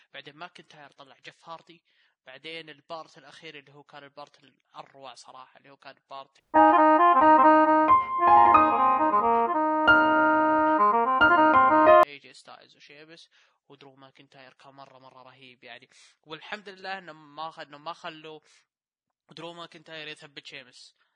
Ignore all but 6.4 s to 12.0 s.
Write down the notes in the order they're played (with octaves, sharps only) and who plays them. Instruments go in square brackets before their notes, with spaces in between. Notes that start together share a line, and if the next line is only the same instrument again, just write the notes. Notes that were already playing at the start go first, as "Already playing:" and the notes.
[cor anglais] D#4 [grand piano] G#5
[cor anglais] F4
D#4
F4
C4
[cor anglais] D#4 [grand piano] A#5
[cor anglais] C4
D#4
D#4
[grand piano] C6
[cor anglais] F4
[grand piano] G#5
A#5
[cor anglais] F4 [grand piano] C6
[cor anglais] D#4 [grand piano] D#6
[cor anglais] A#3
C4
D#4
G#3
A#3
F4
D#4
[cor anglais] D#4 [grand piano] F6
[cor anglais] G#3
A#3
C4
[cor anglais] D#4 [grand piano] F6
[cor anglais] F4
D#4
[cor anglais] C4 [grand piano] C6
[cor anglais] D#4
[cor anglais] F4 [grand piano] D#5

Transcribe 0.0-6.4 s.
بعدين ماكنتاير طلع جيف هاردي. بعدين ال part الأخير اللي هو كان ال part الأروع صراحة اللي هو كان part